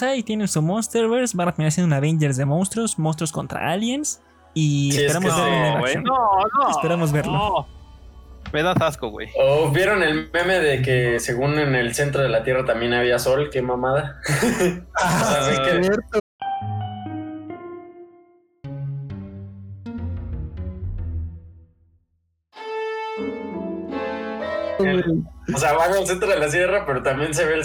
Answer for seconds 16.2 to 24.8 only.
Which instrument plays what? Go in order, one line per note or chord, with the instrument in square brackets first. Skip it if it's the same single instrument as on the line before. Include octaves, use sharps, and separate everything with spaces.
[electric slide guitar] G5
G#2
F#5
D#4
F4
[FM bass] C#3
G2
A#3
F2
A#1
D#2
F#2
D#1
E2
[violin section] A4
[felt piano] G#3 A#3 C#4
F#3 E4
[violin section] A3 G#4 [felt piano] C#4 C5
[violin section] E4 C5 [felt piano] D5 D#5 A#6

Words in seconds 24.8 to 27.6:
güey. O sea, van al centro de la Tierra, pero también se ve el